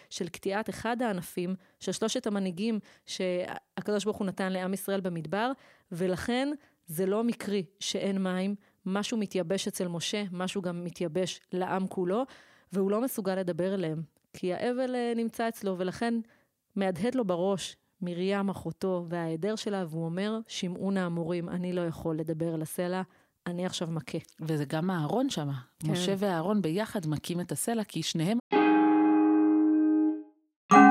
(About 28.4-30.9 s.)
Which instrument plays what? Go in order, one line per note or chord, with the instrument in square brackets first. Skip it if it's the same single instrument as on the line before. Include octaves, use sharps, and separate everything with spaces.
[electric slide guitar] D#4 G4 G#4
[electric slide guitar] G#3 [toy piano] C#4 F#5 D6